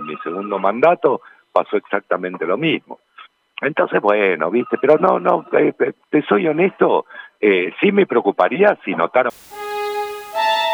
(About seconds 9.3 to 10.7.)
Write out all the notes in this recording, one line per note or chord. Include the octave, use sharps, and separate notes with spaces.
G#4
E5 A5 A#5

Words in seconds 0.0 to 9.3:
en mi segundo mandato pasó exactamente lo mismo. Entonces, bueno, viste, pero no, no, eh, te soy honesto, eh, sí me preocuparía si notara